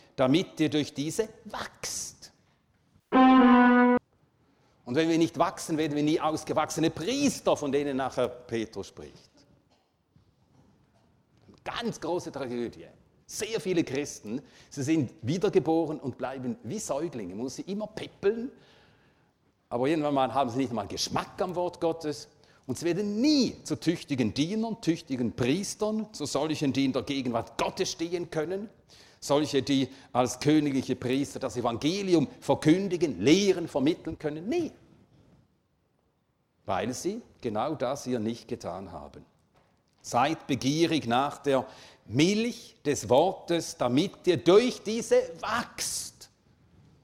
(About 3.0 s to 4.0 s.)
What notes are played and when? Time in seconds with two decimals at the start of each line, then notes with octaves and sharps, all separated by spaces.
3.13 C4
3.42 B3